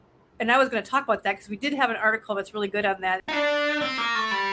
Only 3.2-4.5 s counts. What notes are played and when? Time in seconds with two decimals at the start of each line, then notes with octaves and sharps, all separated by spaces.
3.28 D#4
3.33 D4
3.81 C4
3.98 A#3
4.15 A3
4.31 G3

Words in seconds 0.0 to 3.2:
and I was going to talk about that because we did have an article that's really good on that.